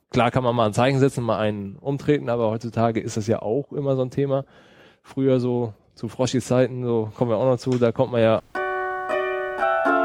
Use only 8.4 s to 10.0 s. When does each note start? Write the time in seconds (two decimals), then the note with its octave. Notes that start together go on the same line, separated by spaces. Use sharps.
8.55 F#4 D5
9.09 F#4 D5 D#5
9.58 E5 F#5 G5 A5
9.85 C#4 F4 A4 E5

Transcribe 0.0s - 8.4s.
Klar kann man mal ein Zeichen setzen, mal einen umtreten, aber heutzutage ist das ja auch immer so ein Thema. Früher so zu Froschis Zeiten, so kommen wir auch noch zu, da kommt man ja